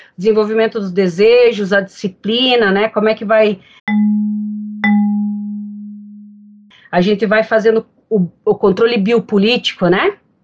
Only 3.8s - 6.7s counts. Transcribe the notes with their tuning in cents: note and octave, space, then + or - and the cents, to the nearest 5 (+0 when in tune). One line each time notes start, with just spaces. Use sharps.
G#3 +20
G#3 -5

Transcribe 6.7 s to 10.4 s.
a gente vai fazendo o, o controle biopolítico, né,